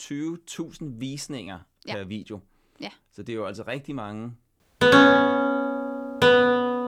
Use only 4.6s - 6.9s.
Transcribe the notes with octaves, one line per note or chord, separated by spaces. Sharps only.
B3
C#4
B3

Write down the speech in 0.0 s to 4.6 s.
20.000 visninger Ja. per video. Ja. Så det er jo altså rigtig mange